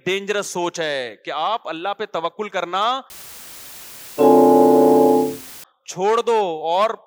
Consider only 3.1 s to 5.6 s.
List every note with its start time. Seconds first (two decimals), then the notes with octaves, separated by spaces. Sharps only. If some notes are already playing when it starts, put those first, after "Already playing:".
4.19 F#2 A2 D3 C4 F4 G#5